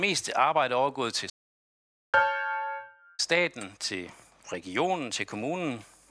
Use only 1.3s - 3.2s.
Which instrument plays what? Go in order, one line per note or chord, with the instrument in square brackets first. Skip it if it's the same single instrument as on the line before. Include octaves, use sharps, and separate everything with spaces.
[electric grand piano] C#5 A5 F6 G6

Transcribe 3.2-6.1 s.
staten, til regionen, til kommunen.